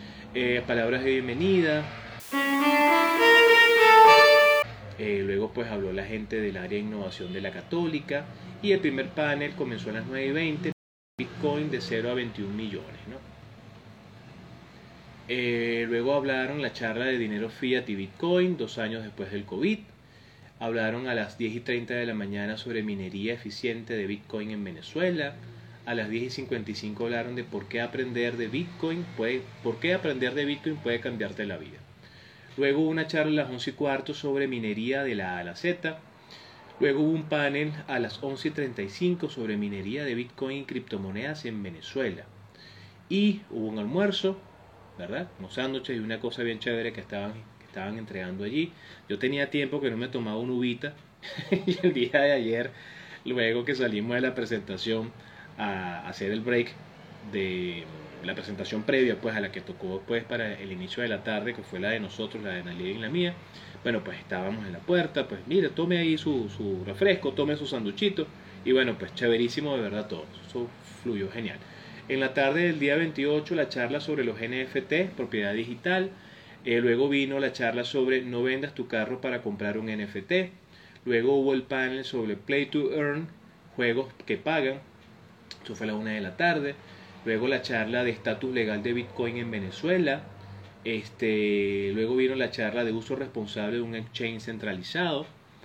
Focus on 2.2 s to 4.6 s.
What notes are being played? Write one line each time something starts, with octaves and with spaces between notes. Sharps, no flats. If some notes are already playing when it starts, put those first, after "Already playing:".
C#4
D4
E4
A#4
A#4
A4
D5